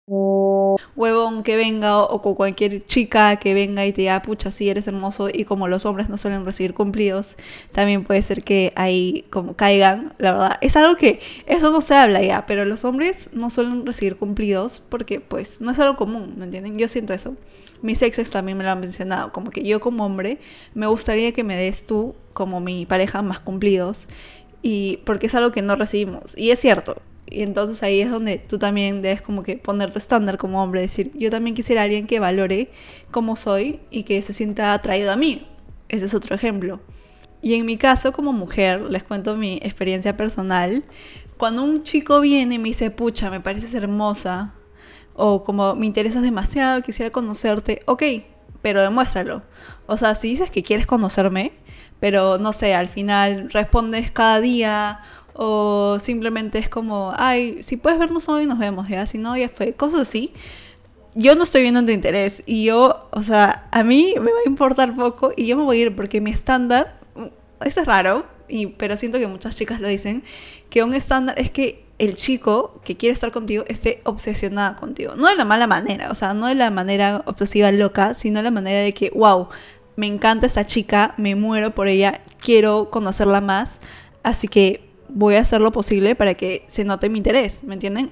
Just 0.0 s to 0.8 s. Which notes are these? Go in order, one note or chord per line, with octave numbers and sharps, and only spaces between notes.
G3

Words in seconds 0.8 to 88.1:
huevón que venga o, con cualquier chica que venga y te diga, pucha, sí, eres hermoso y como los hombres no suelen recibir cumplidos, también puede ser que ahí como caigan, la verdad. Es algo que eso no se habla ya, pero los hombres no suelen recibir cumplidos porque pues no es algo común, ¿me entienden? Yo siento eso. Mis exes también me lo han mencionado, como que yo como hombre me gustaría que me des tú como mi pareja más cumplidos y porque es algo que no recibimos. Y es cierto. Y entonces ahí es donde tú también debes como que ponerte estándar como hombre, decir, yo también quisiera a alguien que valore cómo soy y que se sienta atraído a mí. Ese es otro ejemplo. Y en mi caso como mujer, les cuento mi experiencia personal, cuando un chico viene y me dice, pucha, me pareces hermosa, o como me interesas demasiado, quisiera conocerte, ok, pero demuéstralo. O sea, si dices que quieres conocerme, pero no sé, al final respondes cada día o simplemente es como, ay, si puedes vernos hoy nos vemos, ya, si no, ya fue, cosas así. Yo no estoy viendo tu interés y yo, o sea, a mí me va a importar poco y yo me voy a ir porque mi estándar, eso es raro, y, pero siento que muchas chicas lo dicen, que un estándar es que el chico que quiere estar contigo esté obsesionada contigo. No de la mala manera, o sea, no de la manera obsesiva loca, sino de la manera de que, wow, me encanta esta chica, me muero por ella, quiero conocerla más, así que voy a hacer lo posible para que se note mi interés, ¿me entienden?